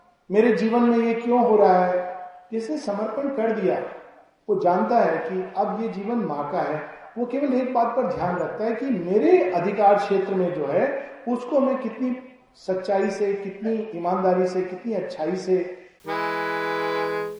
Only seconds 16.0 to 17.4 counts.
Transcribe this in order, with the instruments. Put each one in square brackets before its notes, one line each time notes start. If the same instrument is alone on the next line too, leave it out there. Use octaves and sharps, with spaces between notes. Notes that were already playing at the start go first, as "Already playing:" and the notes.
[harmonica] E3 G#3 B4